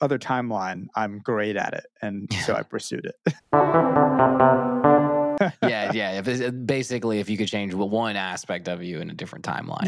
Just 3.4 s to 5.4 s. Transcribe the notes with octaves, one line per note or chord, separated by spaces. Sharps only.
D3 E4
F#4
E4
E3
C4
D3
C4
C3
C3 B3
D3 D4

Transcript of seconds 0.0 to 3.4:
other timeline, I'm great at it, and so I pursued it.